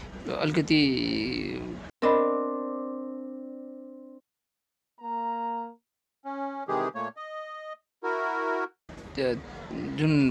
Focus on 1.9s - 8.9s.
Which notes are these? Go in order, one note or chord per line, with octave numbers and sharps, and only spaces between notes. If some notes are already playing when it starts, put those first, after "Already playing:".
C4 D4 A#4 D#5 B5
A#3 A#5
C#4
C3 D#3 E3 G#3 G4 G#4
A#2 A3 A#3 C#5
D#5
E4 F#4 A#4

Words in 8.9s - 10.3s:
जुन